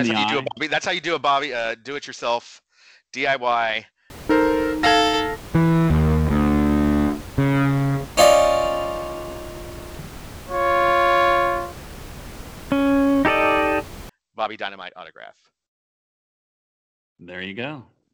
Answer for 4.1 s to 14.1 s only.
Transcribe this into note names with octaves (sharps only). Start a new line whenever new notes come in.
D#4 A4 A#4 C5
A4 F5 G#6 A#6
E3
D#2
D2
C#3
C#4 D#4 F4 D5
F4 C#5
C#4
D#4 G4 A4 D5 D#5